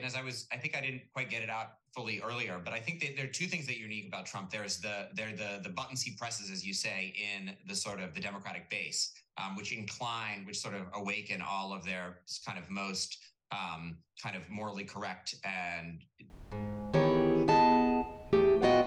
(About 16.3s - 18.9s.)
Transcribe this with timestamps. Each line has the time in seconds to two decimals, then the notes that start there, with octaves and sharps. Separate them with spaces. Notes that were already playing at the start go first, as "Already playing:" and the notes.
16.52 G#2
16.93 D#3 E3 B3 G4 G#4 C#5
17.48 B3 G#4 D#5 A5
18.33 E2 A3 G4 G#4
18.62 A#2 B3 F4 F#4 D#5 G5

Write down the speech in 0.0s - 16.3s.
And as I was, I think I didn't quite get it out fully earlier, but I think that there are two things that are unique about Trump. There's the there the the buttons he presses, as you say, in the sort of the Democratic base, um, which incline, which sort of awaken all of their kind of most um, kind of morally correct and